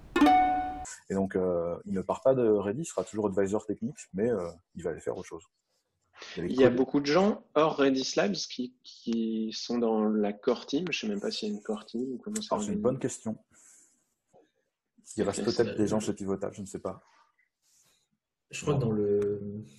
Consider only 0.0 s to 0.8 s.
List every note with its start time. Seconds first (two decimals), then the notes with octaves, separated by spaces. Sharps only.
0.16 F4
0.21 D4
0.26 F#5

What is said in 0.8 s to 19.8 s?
Et donc, euh, il ne part pas de Redis, il sera toujours advisor technique, mais euh, il va aller faire autre chose. Il y a beaucoup de gens hors Redis Labs qui, qui sont dans la core team. Je sais même pas s'il y a une core team ou comment ça c'est une bonne question. Il reste peut-être des gens chez Pivotal, je ne sais pas. Je crois que dans le,